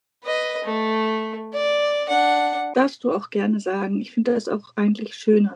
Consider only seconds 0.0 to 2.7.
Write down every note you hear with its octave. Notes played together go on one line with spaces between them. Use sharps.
B4 D#5
A3
D5
D4 F#5